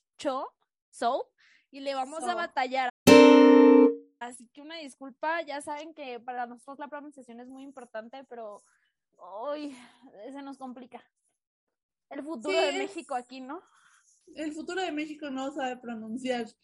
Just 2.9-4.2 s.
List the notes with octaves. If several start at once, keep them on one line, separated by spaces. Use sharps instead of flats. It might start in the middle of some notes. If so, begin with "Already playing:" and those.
C4 D4 A4 A#4